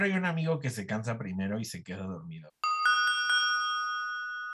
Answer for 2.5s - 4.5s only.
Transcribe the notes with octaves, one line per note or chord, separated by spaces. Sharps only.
D#6
F#6
F#6
F#6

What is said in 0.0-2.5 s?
hay un amigo que se cansa primero y se queda dormido.